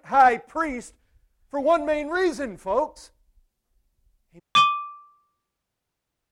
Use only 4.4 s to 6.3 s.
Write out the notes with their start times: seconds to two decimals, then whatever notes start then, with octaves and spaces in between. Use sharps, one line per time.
4.55 D6 D#7 G7